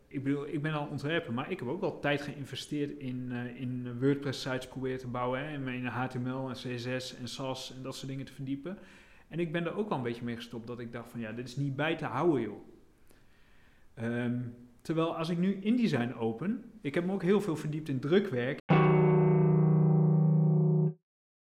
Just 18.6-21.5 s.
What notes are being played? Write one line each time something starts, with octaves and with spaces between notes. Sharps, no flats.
D#3 F#3 F#4 G4